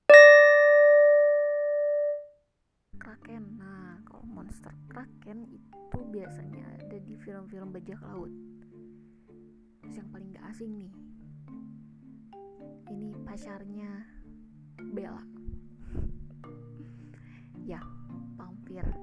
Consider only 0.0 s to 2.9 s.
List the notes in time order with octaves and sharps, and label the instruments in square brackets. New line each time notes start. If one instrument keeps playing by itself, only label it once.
[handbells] D5 A#6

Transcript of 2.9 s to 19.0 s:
kraken. Nah kalau monster kraken itu biasanya ada di film-film bajak laut. Terus yang paling gak asing nih ini pacarnya Bella. Ya vampir